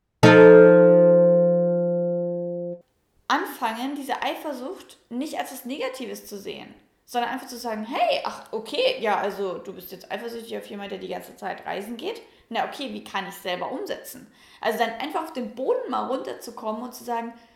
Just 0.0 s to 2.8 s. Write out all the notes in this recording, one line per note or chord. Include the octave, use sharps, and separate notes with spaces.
F3 D#4 A4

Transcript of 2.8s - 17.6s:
anfangen, diese Eifersucht nicht als etwas Negatives zu sehen, sondern einfach zu sagen, hey, ach, okay, ja, also du bist jetzt eifersüchtig auf jemanden, der die ganze Zeit reisen geht. Na, okay, wie kann ich es selber umsetzen? Also dann einfach auf den Boden mal runterzukommen und zu sagen,